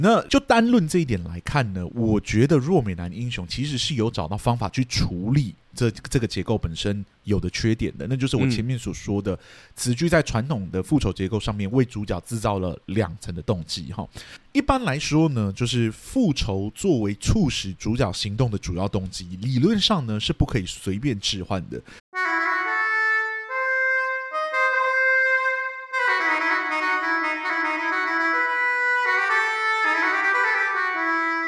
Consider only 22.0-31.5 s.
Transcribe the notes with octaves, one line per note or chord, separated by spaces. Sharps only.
F#4
E4
E4
F#4
A4
C5
D#5
C5
C5
C5
B4
F#4
E4
D#4
E4
F#4
D#4
F#4
E4
D#4
F#4
E4
D#4
E4
F#4
E4
E4
B4
B4
F#4
G4
A4
D#4
E4
F#4
G4
G4
B4
A4
G4
F#4
E4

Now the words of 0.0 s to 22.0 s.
那就单论这一点来看呢，我觉得弱美男英雄其实是有找到方法去处理。这这个结构本身有的缺点的，那就是我前面所说的，此剧在传统的复仇结构上面为主角制造了两层的动机哈。一般来说呢，就是复仇作为促使主角行动的主要动机，理论上呢是不可以随便置换的。